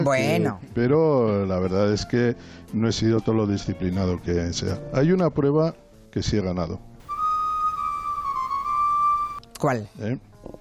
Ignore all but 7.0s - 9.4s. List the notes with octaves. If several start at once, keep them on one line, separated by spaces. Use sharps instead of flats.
D6
D#6
D6
C#6
C6
C#6
D6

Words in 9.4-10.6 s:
¿Cuál? ¿eh?